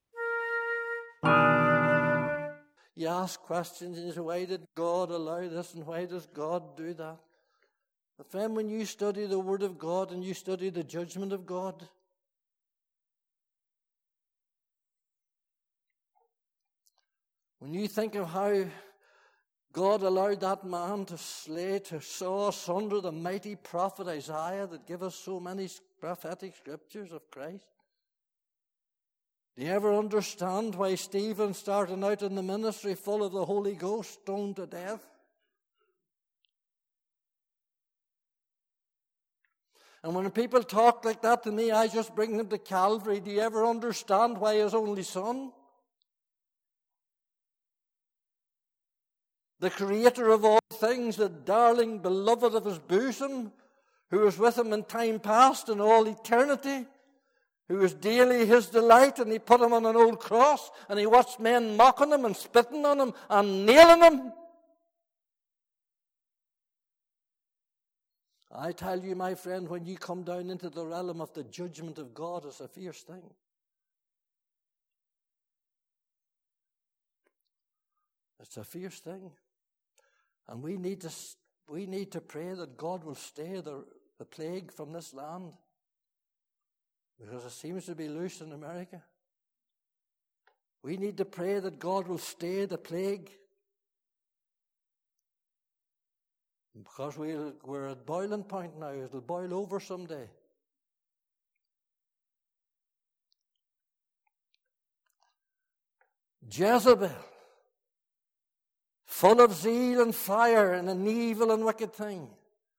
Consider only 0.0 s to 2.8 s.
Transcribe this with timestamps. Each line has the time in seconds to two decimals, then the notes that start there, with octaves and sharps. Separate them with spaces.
0.15 A#4
1.23 E2 B2 D#3 D4 G#4 F6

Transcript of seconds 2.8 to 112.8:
you ask questions, and you say, why did God allow this, and why does God do that? But friend, when you study the Word of God and you study the judgment of God, when you think of how God allowed that man to slay, to saw asunder the mighty prophet Isaiah that give us so many prophetic scriptures of Christ? Do you ever understand why Stephen, starting out in the ministry full of the Holy Ghost, stoned to death? And when people talk like that to me, I just bring them to Calvary. Do you ever understand why his only son? The creator of all things, the darling beloved of his bosom, who was with him in time past and all eternity, who was daily his delight, and he put him on an old cross, and he watched men mocking him and spitting on him and nailing him. I tell you, my friend, when you come down into the realm of the judgment of God, it's a fierce thing. It's a fierce thing. And we need to, we need to pray that God will stay the, the plague from this land. Because it seems to be loose in America. We need to pray that God will stay the plague. Because we we're at boiling point now. It'll boil over someday. Jezebel, full of zeal and fire and an evil and wicked thing.